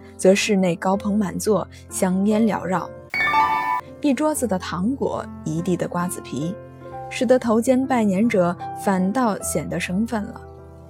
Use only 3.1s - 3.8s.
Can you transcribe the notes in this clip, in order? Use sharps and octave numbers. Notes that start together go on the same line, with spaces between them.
C#7
A6
D6
A5
B5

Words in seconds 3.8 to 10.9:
一桌子的糖果，一地的瓜子皮，使得头间拜年者反倒显得生分了。